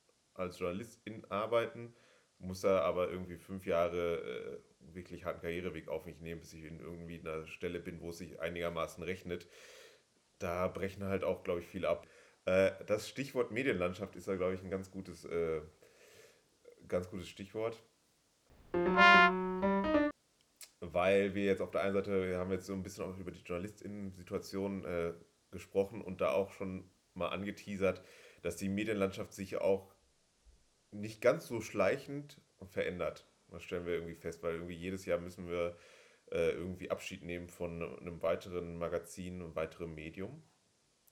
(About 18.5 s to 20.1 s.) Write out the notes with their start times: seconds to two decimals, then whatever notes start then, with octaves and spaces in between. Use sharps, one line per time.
18.74 F3
18.86 F#3
18.97 G3 F4
19.14 F#3
19.62 G3
19.84 D#4
19.94 D4